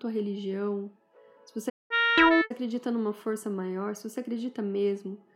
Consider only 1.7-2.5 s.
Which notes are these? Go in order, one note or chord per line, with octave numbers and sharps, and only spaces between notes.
A#4
E4
A4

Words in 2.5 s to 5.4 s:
acredita numa força maior, se você acredita mesmo,